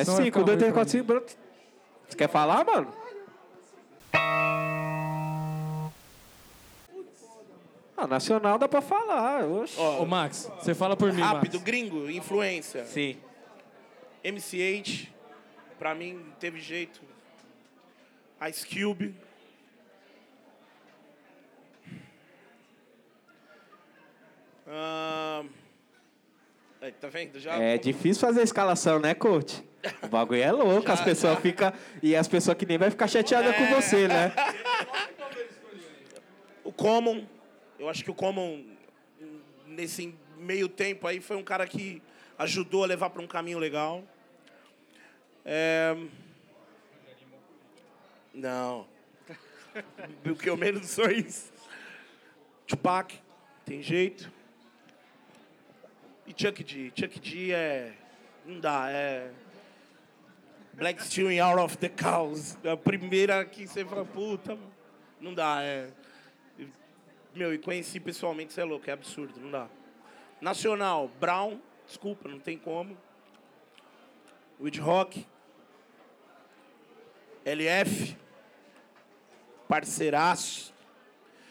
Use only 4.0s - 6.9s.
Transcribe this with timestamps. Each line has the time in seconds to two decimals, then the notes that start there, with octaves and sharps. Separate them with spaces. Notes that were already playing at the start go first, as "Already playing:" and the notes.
4.14 D#3 D#5 E5 C#6 D#6